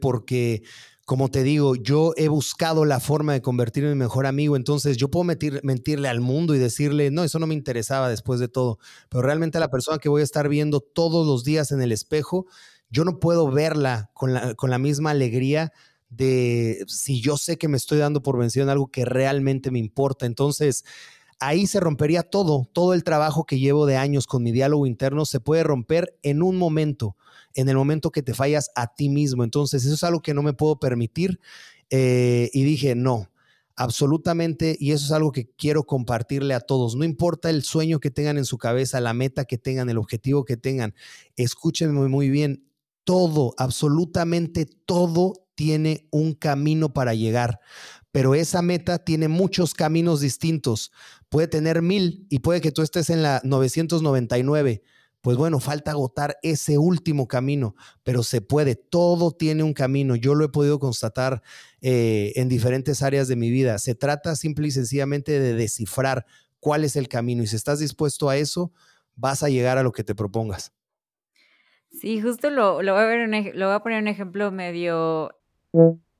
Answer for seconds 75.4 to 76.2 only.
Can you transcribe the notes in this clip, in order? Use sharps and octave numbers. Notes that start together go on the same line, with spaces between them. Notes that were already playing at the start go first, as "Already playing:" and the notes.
E3